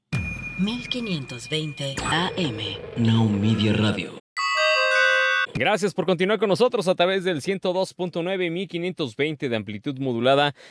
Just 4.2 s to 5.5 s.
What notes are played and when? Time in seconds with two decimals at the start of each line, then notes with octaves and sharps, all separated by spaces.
4.37 C#6 D#6 B6
4.57 D#5 D6 G6
4.76 C5
4.91 F#6 C#7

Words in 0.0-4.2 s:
1520 AM. Now Media Radio.